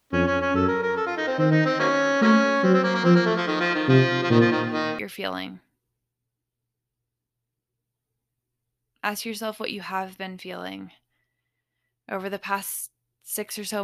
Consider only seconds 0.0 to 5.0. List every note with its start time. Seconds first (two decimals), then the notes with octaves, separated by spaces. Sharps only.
0.12 F2 C#4
0.27 C#4
0.41 C#4
0.54 F#2 A4
0.68 A#4
0.82 A#4
0.97 A4
1.06 F4
1.17 D#4
1.27 C4
1.38 D#3 C4
1.51 D#4
1.65 C4
1.79 F#3 A#3 C#4
2.21 F#3 A3 A#3 C#4
2.63 F#3 C4
2.74 C4
2.83 A#3
2.95 A#3
3.04 F3 C4
3.15 A#3
3.26 A3
3.36 F3
3.47 D#3
3.60 F3
3.75 D#3
3.88 C3 F3
4.23 F3
4.30 A#2 D#3
4.40 F3
4.51 D#3
4.71 D#3